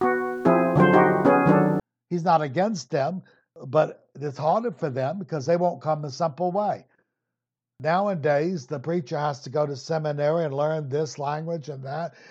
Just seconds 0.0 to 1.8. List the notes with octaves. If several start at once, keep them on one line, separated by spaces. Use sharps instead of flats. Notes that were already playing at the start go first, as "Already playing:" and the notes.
B3 F#4
F3 C4 E4 G#4
D3 F3 F#3 C5
D#4 F#4 G4
B3 C#4 G#4
D#3 F#3 D4 A4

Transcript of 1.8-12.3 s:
He's not against them, but it's harder for them because they won't come the simple way. Nowadays, the preacher has to go to seminary and learn this language and that,